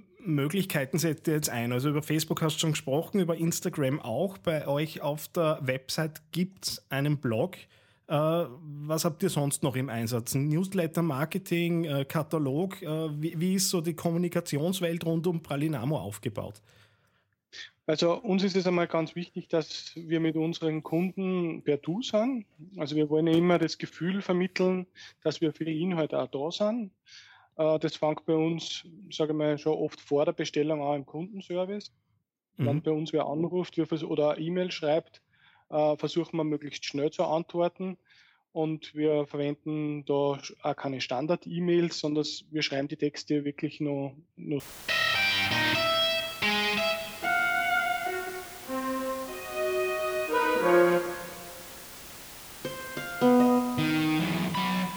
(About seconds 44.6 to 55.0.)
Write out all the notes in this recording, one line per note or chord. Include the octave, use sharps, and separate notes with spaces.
D#5 E5
G2 G5
A#2 D#4
E5
G#3
E5
F5 F#5
F#4
C4
F#4 D#5
D#4 A#4 B4
F3 C#5
C5
F5
B3
D#5
D#3
F#2 E3
F#3 B5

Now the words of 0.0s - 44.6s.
Möglichkeiten setzt ihr jetzt ein? Also über Facebook hast du schon gesprochen, über Instagram auch. Bei euch auf der Website gibt es einen Blog. Äh, was habt ihr sonst noch im Einsatz? Newsletter, Marketing, äh, Katalog? Äh, wie, wie, ist so die Kommunikationswelt rund um Pralinamo aufgebaut? Also uns ist es einmal ganz wichtig, dass wir mit unseren Kunden per Du sind. Also wir wollen immer das Gefühl vermitteln, dass wir für ihn halt auch da sind. Das fängt bei uns, sage ich mal, schon oft vor der Bestellung an im Kundenservice. Mhm. Wenn bei uns wer anruft oder E-Mail schreibt, äh, versuchen wir möglichst schnell zu antworten. Und wir verwenden da auch keine Standard-E-Mails, sondern wir schreiben die Texte wirklich nur, nur